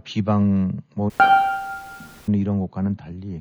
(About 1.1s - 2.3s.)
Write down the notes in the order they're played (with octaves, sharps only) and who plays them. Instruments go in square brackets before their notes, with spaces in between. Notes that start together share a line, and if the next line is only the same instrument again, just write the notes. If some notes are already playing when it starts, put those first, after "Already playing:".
[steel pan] G5 [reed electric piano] F6